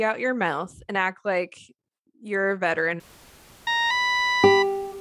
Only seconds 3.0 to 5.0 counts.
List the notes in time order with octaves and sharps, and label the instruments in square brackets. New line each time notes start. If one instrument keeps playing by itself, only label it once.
[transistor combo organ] A#5
B5
[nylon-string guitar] G4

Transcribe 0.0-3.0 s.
out your mouth and act like you're a veteran